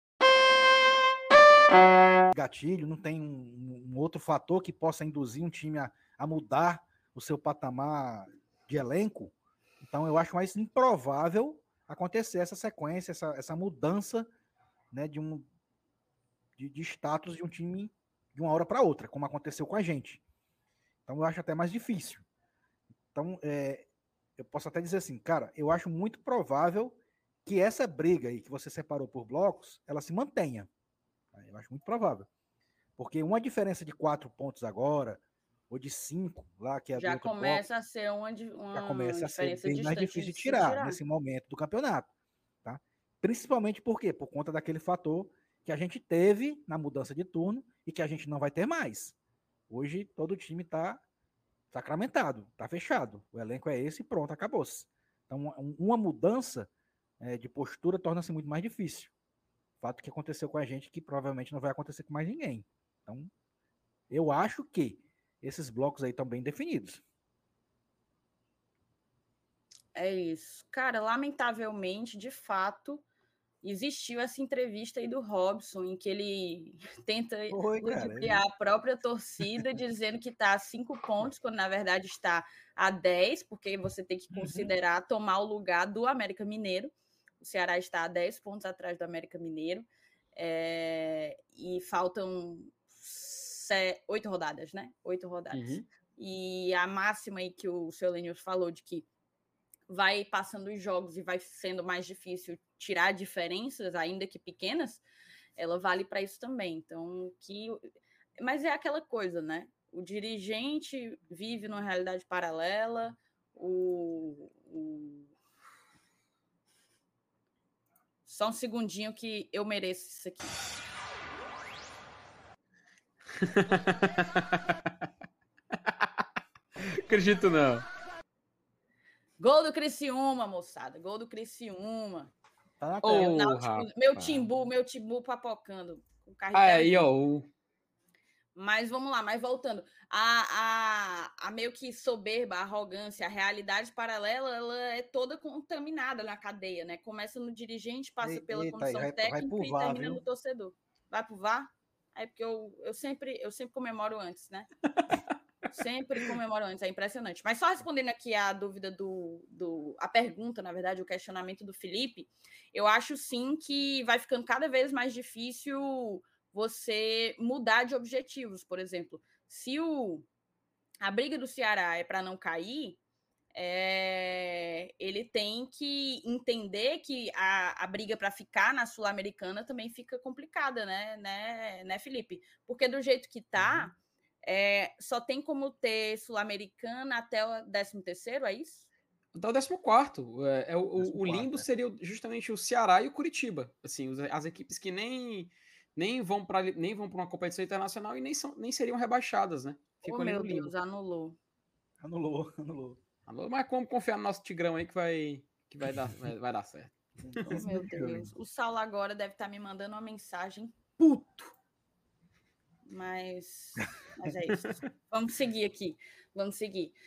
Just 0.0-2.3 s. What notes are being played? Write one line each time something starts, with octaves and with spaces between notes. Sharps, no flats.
C5
D5
F#3